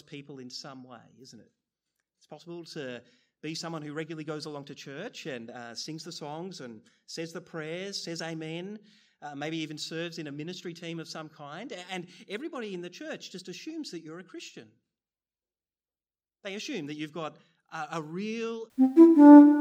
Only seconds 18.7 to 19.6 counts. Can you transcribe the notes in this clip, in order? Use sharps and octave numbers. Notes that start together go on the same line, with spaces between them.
C4
E4
D4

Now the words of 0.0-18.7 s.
people in some way, isn't it? It's possible to be someone who regularly goes along to church and uh, sings the songs and says the prayers, says amen, uh, maybe even serves in a ministry team of some kind. And everybody in the church just assumes that you're a Christian. They assume that you've got a, a real